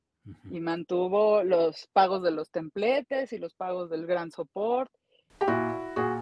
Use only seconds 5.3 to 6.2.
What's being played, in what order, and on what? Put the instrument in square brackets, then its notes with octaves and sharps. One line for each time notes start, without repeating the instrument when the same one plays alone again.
[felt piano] G4
A#2 E4 F#4
A#2 F#4 G#4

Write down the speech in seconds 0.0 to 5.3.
y mantuvo los pagos de los templetes y los pagos del gran soporte.